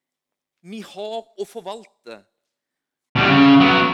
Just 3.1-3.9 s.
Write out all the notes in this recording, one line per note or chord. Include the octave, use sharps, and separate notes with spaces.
B2 G3
C#3
F#3 B3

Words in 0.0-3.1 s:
vi har å forvalte,